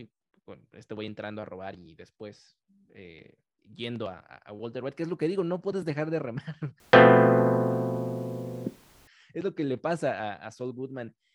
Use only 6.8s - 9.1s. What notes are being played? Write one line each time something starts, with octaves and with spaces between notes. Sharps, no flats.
B2 F3 A3 B3 C4